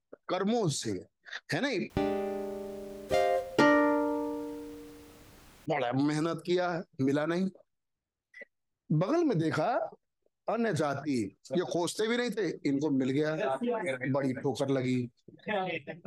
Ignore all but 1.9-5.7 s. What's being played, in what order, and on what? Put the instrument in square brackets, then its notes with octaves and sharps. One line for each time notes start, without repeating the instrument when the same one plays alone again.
[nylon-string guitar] G#3 D4 G4
[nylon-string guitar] G4 D#5 F5 [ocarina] C5
[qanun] D4 A#4